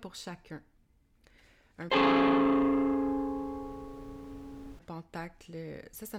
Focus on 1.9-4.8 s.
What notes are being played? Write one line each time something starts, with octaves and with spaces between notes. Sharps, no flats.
C#4 G#4 A4 C5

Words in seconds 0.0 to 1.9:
pour chacun. Un